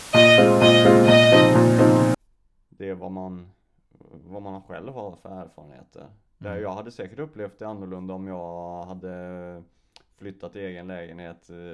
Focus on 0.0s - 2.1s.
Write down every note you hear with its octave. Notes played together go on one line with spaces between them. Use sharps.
A#2 D#5
G#3 C4 F4
A#2 D#5
G#3 C4 F4
A#2 D#5
F3 C4 D#4
A#2
F3 C4 D#4